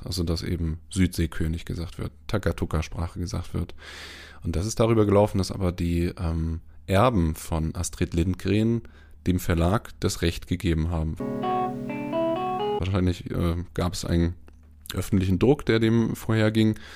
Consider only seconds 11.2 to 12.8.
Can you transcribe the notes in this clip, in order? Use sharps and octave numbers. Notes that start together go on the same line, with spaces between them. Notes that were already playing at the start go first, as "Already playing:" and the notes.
Already playing: C#2 B2 G#3 C#4
F#4
D4
E4
F#4
G#4